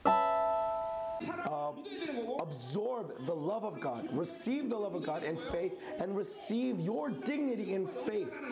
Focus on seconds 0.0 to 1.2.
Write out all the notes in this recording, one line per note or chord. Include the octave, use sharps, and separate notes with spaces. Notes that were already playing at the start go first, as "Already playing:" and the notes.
E5 A5 B5